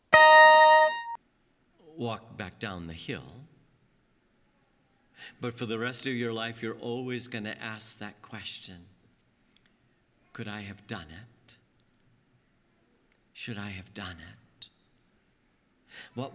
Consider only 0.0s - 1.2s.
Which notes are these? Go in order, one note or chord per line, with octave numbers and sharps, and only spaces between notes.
D#5 A#5